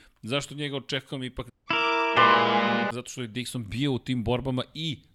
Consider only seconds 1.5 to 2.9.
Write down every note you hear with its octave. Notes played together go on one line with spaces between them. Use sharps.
E4 A#4 D6
A#2 G3 G#3 B4 D5 C6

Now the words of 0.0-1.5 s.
zašto njega očekujem ipak?